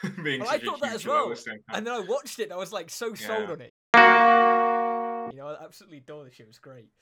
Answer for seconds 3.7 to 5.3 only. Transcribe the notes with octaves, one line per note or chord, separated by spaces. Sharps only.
A#3 F#4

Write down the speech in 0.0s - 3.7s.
being. Well, I such a thought that as well. Yellowstone. And then I watched it and I was like so sold on it.